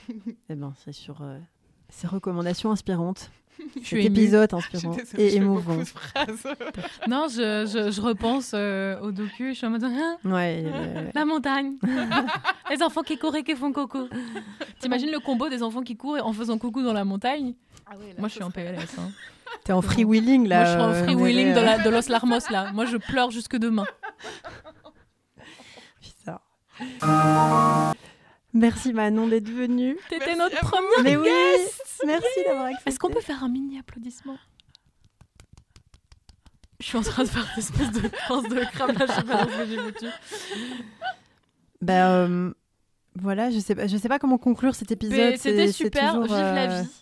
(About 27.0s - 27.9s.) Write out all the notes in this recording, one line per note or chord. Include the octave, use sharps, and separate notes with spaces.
D#3 D#6
D#3
A#3 A#5
A#3 C#6
D#3